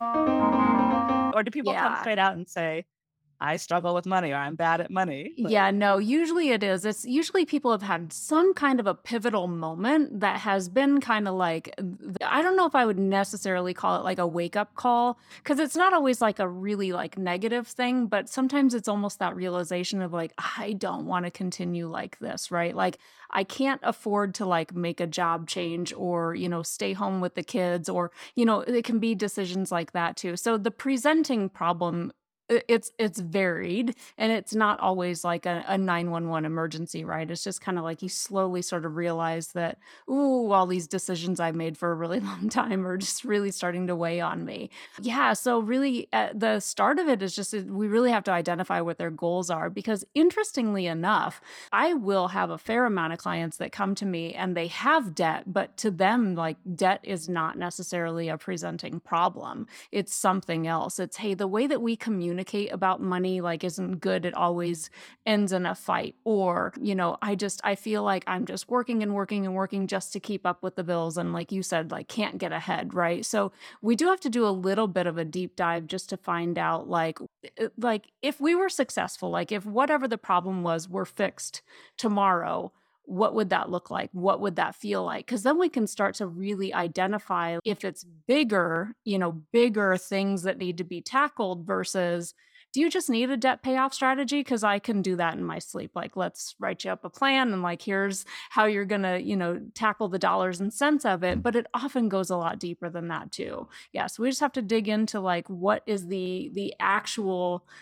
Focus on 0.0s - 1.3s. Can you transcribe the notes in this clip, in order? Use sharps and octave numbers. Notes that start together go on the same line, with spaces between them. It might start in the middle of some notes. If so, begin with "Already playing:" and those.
Already playing: A#3
D#4
C4
G#3 A#3
G3 C4
G#3
A#3
G3
C4
A#3 C4
C4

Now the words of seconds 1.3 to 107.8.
Or do people yeah. come straight out and say, I struggle with money or I'm bad at money. But. Yeah, no, usually it is. It's usually people have had some kind of a pivotal moment that has been kind of like, I don't know if I would necessarily call it like a wake up call because it's not always like a really like negative thing, but sometimes it's almost that realization of like, I don't want to continue like this, right? Like, I can't afford to like make a job change or, you know, stay home with the kids or, you know, it can be decisions like that too. So the presenting problem it's it's varied and it's not always like a, a 911 emergency right? It's just kind of like you slowly sort of realize that ooh all these decisions i've made for a really long time are just really starting to weigh on me. Yeah so really at the start of it is just we really have to identify what their goals are because interestingly enough i will have a fair amount of clients that come to me and they have debt but to them like debt is not necessarily a presenting problem. It's something else. It's hey the way that we communicate communicate about money like isn't good it always ends in a fight. Or you know i just i feel like i'm just working and working and working just to keep up with the bills and like you said like can't get ahead right? So we do have to do a little bit of a deep dive just to find out like like if we were successful like if whatever the problem was were fixed tomorrow what would that look like? What would that feel like? Because then we can start to really identify if it's bigger, you know, bigger things that need to be tackled versus do you just need a debt payoff strategy? Because I can do that in my sleep. Like, let's write you up a plan and like, here's how you're going to, you know, tackle the dollars and cents of it. But it often goes a lot deeper than that too. Yeah. So we just have to dig into like, what is the, the actual